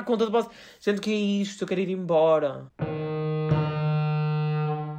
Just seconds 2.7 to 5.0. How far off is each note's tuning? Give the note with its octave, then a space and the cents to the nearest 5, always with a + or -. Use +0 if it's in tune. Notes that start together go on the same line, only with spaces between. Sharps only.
D#3 -10
D#3 -40